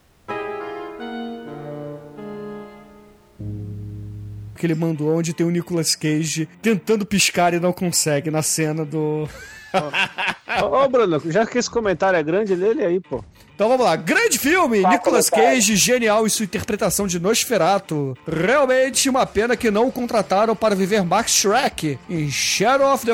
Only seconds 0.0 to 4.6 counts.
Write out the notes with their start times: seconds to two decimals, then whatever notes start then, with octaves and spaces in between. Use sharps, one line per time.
0.28 E4 G4 G#4 D#5
0.60 D3 E3 F4
0.99 A#3 B3 F5 F#5
1.45 F#2 A#2 D3
2.16 D3 G#3 D4 F4 G#4
3.39 A#1 G#2